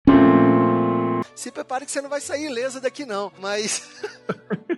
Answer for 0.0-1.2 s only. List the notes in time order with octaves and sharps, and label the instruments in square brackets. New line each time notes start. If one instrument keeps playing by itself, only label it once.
[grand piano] A#2 F3 A3 C4 [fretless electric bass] C#4